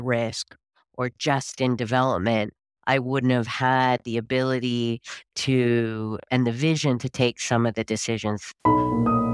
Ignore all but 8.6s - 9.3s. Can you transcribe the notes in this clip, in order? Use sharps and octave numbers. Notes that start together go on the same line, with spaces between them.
B1 B5
A#2
D#6